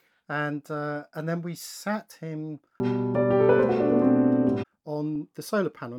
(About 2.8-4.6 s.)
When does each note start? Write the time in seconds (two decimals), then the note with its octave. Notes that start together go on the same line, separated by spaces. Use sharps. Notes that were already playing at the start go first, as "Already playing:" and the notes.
Already playing: B2 G3
3.15 B2 G3 D5
3.30 G4
3.40 A4
3.49 B4
3.58 B2 A3 C5
3.69 F#4
3.80 D4
3.91 B3
4.02 B2 A3 C4
4.45 A2 G3